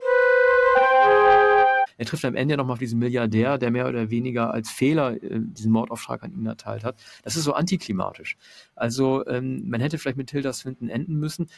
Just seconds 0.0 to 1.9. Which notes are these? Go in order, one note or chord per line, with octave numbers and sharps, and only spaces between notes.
B4 C5
G5
G#4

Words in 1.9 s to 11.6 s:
Er trifft am Ende ja nochmal auf diesen Milliardär, der mehr oder weniger als Fehler äh, diesen Mordauftrag an ihn erteilt hat. Das ist so antiklimatisch. Also ähm, man hätte vielleicht mit Tilda Swinton enden müssen.